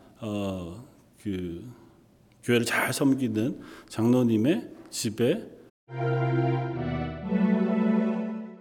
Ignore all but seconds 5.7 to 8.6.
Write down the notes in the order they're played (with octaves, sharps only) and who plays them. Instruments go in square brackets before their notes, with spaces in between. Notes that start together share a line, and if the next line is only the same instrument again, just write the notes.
[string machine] C3 E4 F4 A#4 F5 G5
D#2 B2 D5 E5 F#5
F#3 G3 A3 A4 B4 E5